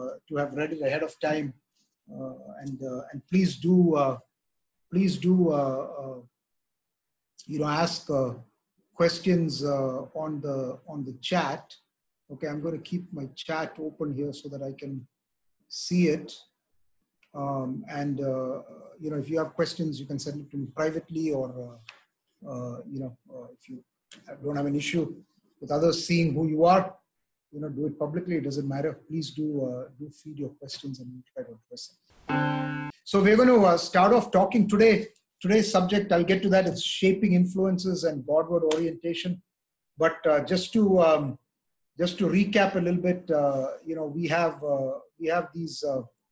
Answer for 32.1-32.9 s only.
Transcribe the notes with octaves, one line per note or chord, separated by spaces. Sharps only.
D3 C4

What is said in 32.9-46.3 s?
So we're going to start off talking today. Today's subject, I'll get to that. It's shaping influences and Godward orientation. But just to um, just to recap a little bit, you know, we have we have these